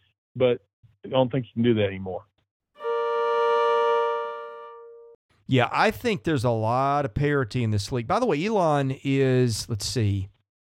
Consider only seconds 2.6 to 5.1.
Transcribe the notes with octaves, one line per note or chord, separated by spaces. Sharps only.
A#4 D5